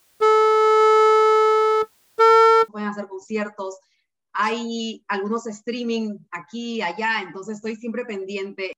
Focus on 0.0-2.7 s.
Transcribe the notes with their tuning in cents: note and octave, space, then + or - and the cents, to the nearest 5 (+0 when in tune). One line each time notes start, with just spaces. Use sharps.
A4 -20
A4 +45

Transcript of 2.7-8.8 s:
pueden hacer conciertos, hay algunos streaming aquí, allá, entonces estoy siempre pendiente.